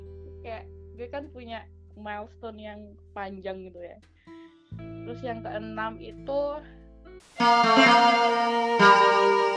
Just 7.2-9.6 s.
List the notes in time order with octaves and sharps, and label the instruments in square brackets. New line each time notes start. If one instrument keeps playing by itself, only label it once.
[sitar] A#3 [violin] F5
[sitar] A3
C4
A#3
[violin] A#4
[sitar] G3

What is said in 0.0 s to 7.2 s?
Kayak gue kan punya milestone yang panjang gitu ya. Terus yang keenam itu